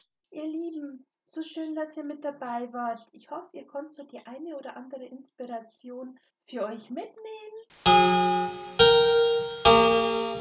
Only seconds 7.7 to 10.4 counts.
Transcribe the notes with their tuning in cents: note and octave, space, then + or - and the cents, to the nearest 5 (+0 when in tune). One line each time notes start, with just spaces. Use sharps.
F#3 -40 G#4 -25
A#4 +0 G5 -5
A#3 -30 G4 +45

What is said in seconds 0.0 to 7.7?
Ihr Lieben, so schön, dass ihr mit dabei wart. Ich hoffe, ihr konntet so die eine oder andere Inspiration für euch mitnehmen.